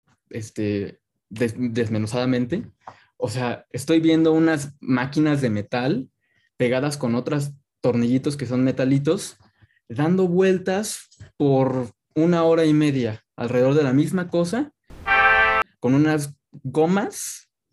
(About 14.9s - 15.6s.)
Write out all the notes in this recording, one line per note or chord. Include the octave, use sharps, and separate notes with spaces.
A3 C4 G4 G5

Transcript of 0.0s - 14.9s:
este, desmenuzadamente, o sea, estoy viendo unas máquinas de metal pegadas con otros tornillitos que son metalitos, dando vueltas por una hora y media alrededor de la misma cosa,